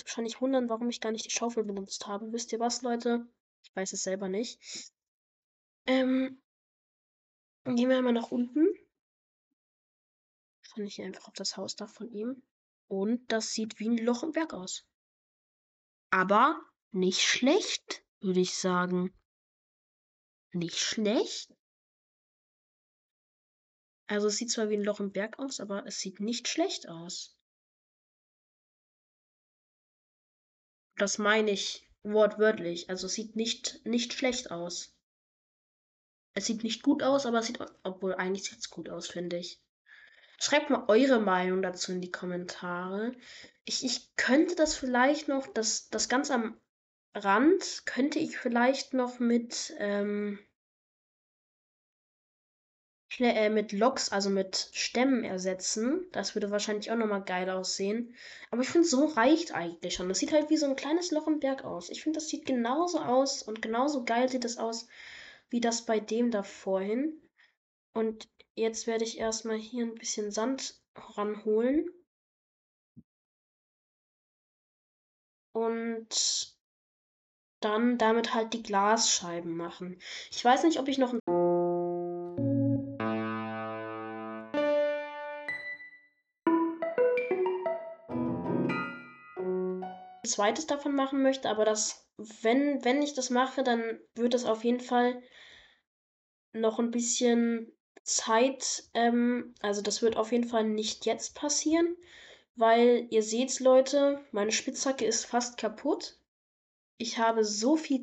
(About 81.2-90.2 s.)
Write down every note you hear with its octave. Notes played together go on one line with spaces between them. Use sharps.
F3
A#2 C#4
A2
D4 D5
B6
E4
E5
B4
D7
F#4
A#5
E5
F#1 B2 B3 E4
F2
C#3 F3 F#3 B3 D#4 E4
D#6 F6 B6 D7 D#7
F#3 F#4
F#5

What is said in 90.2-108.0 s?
zweites davon machen möchte, aber das, wenn, wenn ich das mache, dann wird es auf jeden Fall noch ein bisschen Zeit, ähm, also das wird auf jeden Fall nicht jetzt passieren, weil ihr seht's, Leute, meine Spitzhacke ist fast kaputt. Ich habe so viel